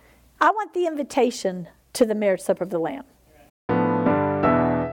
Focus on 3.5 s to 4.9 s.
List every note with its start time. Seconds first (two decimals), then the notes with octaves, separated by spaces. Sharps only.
3.69 A2 F3 B3 D4
4.06 G2 D3 G3 D4
4.43 E2 B2 B3 D4 E5 E6